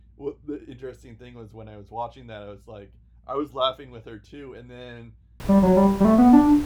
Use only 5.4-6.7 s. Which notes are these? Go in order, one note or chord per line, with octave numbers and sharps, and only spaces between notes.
G3
F#3
G3
G3
A3
B3
D4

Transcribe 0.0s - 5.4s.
what the interesting thing was when I was watching that, I was like, I was laughing with her too, and then